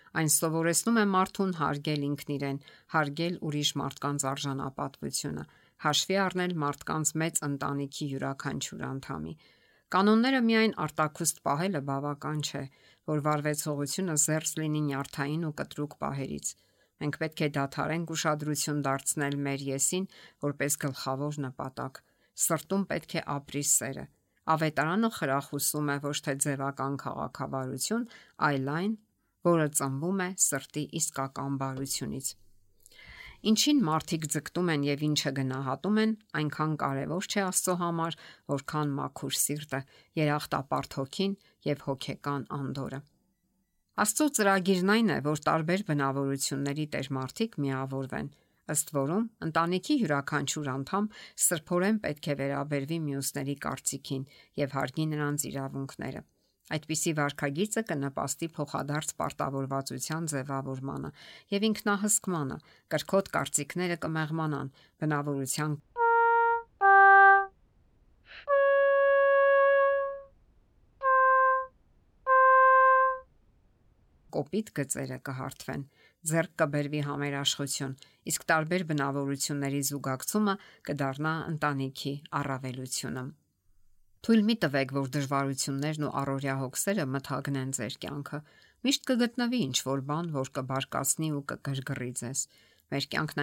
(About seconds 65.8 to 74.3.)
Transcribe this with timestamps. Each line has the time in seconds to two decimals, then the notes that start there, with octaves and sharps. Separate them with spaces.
65.99 A#4
66.82 G4
68.50 C#5
71.03 C5
72.28 C5